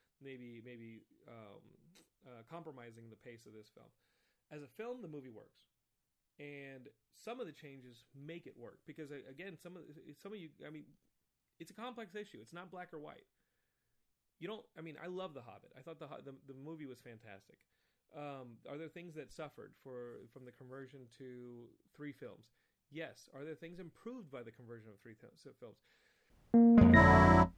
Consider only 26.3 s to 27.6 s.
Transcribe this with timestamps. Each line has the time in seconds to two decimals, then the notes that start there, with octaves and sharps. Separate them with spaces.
26.54 A#3
26.78 F2 G#3
26.94 G1 D3 F#3 E4 A#6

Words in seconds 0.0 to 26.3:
maybe maybe um, uh, compromising the pace of this film. As a film, the movie works and some of the changes make it work because again some of some of you i mean it's a complex issue. It's not black or white. You don't. I mean, I love The Hobbit. I thought the the, the movie was fantastic. Um, are there things that suffered for from the conversion to three films? Yes. Are there things improved by the conversion of three th- films?